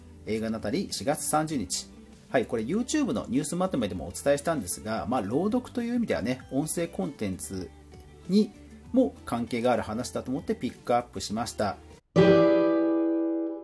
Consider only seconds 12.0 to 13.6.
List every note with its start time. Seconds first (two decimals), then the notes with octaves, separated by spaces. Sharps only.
12.16 E4 G4 G#4 B4 D5